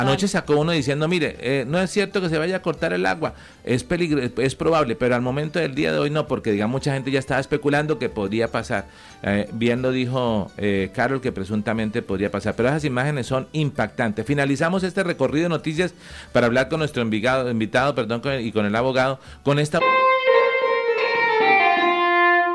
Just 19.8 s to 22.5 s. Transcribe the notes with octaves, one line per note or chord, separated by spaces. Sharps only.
C5
A#4
C5
A#4
A4
C5
A#4
A#4
A4
G4
F4
F4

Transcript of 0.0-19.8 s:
Anoche sacó uno diciendo, mire, eh, no es cierto que se vaya a cortar el agua, es peligro, es probable, pero al momento del día de hoy no, porque digamos mucha gente ya estaba especulando que podría pasar. Eh, bien lo dijo eh, Carol que presuntamente podría pasar, pero esas imágenes son impactantes. Finalizamos este recorrido de noticias para hablar con nuestro invitado, invitado perdón, con el- y con el abogado, con esta